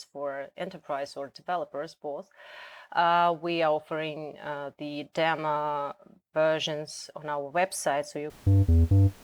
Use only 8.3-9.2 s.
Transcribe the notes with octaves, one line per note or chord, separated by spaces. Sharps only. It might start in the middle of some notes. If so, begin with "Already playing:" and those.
G2
E2
G2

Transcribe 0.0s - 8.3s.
for enterprise or developers both. Uh, we are offering uh, the demo versions on our website, so you